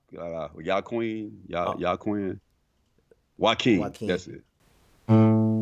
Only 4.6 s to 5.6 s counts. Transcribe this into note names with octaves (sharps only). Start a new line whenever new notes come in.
A2